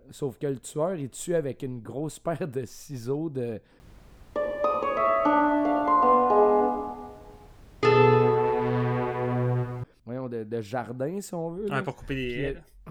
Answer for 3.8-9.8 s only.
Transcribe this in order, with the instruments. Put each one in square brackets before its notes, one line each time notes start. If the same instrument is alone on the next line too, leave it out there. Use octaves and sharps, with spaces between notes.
[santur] D5
D#6
C#5
E5
D4
F5
C6
B3
G#3
[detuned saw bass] B2 [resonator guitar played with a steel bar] G#4 A4